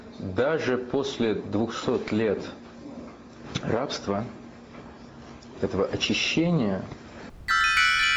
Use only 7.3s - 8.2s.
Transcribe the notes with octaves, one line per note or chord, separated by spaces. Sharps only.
E6 F6 G6 A6 B6
A6 D#7
E6 F#6 B6 C#7 D7 F#7
A6 D7 F#7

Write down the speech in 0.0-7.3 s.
даже после 200 лет рабства, этого очищения,